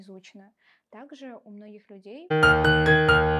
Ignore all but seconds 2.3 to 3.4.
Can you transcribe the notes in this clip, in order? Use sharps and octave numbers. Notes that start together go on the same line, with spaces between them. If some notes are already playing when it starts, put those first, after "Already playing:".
Already playing: D#3
D#2 F6
D#3 F#6
D#3 G#6
D#2 F6